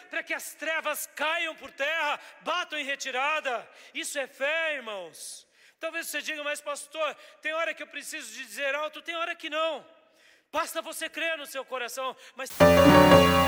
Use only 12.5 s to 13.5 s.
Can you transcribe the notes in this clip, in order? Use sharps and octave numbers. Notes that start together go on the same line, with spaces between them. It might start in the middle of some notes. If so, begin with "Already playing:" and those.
F2 D5
C#5
D3 F#3
C#5
F2 C#5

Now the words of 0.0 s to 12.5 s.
para que as trevas caiam por terra, batam em retirada. Isso é fé, irmãos. Talvez você diga, mas pastor, tem hora que eu preciso de dizer alto, tem hora que não. Basta você crer no seu coração, mas